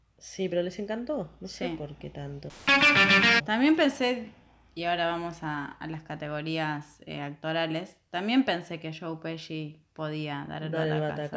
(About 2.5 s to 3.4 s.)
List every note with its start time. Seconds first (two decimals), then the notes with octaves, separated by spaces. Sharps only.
2.69 C#4
2.82 D4
2.97 G3
3.10 G3
3.23 A#3